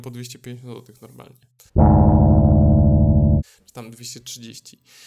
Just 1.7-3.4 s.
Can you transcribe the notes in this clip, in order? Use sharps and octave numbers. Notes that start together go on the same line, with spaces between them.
F1 D2 G#2